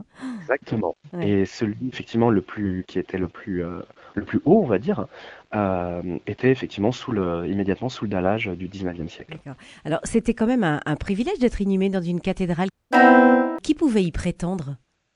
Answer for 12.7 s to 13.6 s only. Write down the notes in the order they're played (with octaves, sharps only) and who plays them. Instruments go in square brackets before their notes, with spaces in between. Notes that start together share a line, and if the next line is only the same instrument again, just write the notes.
[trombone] B3 [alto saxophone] C4 [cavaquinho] D#4 E4 [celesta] D5 F#5 A#6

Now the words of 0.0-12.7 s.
Hein. Exactement. Et celui effectivement le plus qui était le plus euh, le plus haut, on va dire, euh, était effectivement sous le immédiatement sous le dallage du 19e siècle. Alors c'était quand même un, un privilège d'être inhumé dans une cathédrale.